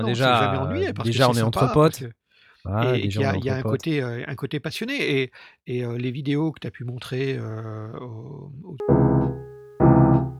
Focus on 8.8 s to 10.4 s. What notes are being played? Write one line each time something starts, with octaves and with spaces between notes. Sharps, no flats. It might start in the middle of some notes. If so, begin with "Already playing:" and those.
Already playing: G#4
C#2 C3 E3
C#2 C3 E3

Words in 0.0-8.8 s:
non, on jamais Déjà, ennuyé parce que déjà on est entre potes. que et y on il y a entre un côté, heu, un côté passionné et les vidéos que tu as pu montrer, au